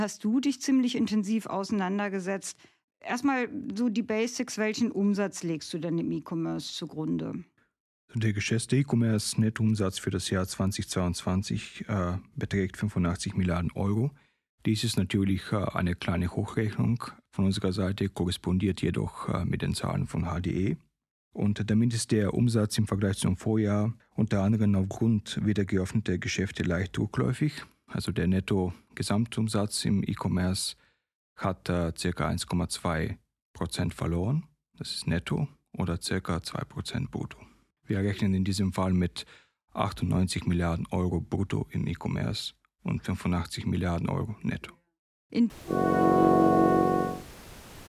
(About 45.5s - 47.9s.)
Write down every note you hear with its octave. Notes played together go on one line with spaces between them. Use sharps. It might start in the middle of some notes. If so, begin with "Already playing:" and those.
F#1 E3 E4 F#4